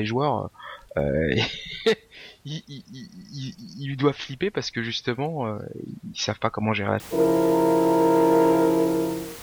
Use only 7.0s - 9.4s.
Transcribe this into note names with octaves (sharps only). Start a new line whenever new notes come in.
C#3 F3 E4 A#4